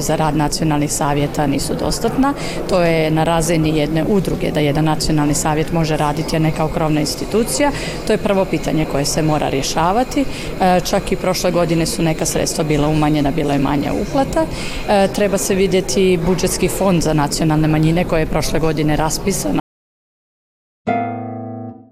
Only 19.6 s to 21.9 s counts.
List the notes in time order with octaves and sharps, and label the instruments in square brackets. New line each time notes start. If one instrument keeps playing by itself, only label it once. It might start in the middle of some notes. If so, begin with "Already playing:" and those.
[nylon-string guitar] A2 B3 A#4 E5 F5